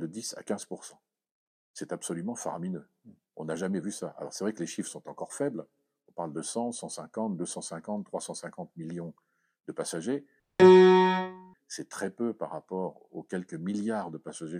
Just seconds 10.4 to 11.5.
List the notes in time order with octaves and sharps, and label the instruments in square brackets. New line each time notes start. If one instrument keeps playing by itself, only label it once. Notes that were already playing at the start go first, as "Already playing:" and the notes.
[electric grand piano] F#3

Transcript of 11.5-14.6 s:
C'est très peu par rapport aux quelques milliards de passagers